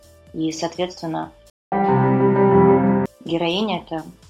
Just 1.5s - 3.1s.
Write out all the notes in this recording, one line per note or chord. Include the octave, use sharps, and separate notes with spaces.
G3 G4
C3
G3
G3
G3
F2
G3